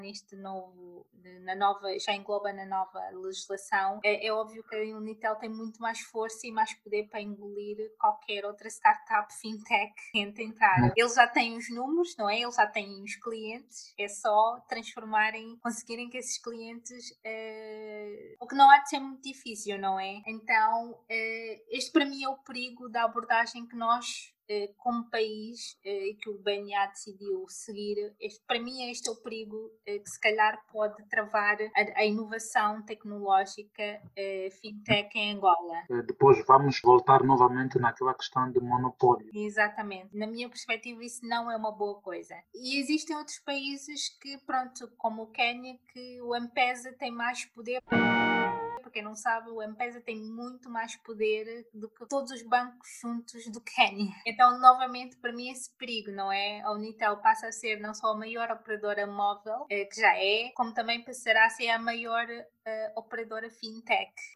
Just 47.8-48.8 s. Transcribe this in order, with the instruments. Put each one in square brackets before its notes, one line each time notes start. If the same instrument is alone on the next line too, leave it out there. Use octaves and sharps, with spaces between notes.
[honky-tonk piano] B1 A#2 G3 [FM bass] A#3 [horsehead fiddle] A#4 [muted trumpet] F#5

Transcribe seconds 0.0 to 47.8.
neste novo, na nova, já engloba na nova legislação, é, é óbvio que a Unitel tem muito mais força e mais poder para engolir qualquer outra startup fintech tenta entrar. Eles já têm os números, não é? Eles já têm os clientes, é só transformarem, conseguirem que esses clientes. Uh, o que não há de ser muito difícil, não é? Então, uh, este para mim é o perigo da abordagem que nós como país eh, que o BNA decidiu seguir, este, para mim este é o perigo eh, que se calhar pode travar a, a inovação tecnológica fintech em Angola. Depois vamos voltar novamente naquela questão de monopólio. Exatamente. Na minha perspectiva isso não é uma boa coisa. E existem outros países que, pronto, como o Quênia, que o M-Pesa tem mais poder,